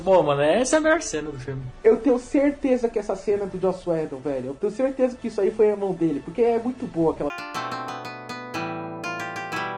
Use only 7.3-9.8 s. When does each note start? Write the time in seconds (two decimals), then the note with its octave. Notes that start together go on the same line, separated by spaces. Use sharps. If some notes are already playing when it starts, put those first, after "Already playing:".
Already playing: F4 G4
7.38 D4
7.54 B2 A3 C4
7.71 C4
7.88 B3
8.05 B3
8.29 B3
8.54 A2 E3 G3
9.04 F4
9.19 G4
9.36 G4
9.52 B2 G3 E4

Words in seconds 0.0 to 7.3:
Pô, mano, essa é a melhor cena do filme. Eu tenho certeza que essa cena é do Joss Whedon, velho. Eu tenho certeza que isso aí foi a mão dele, porque é muito boa aquela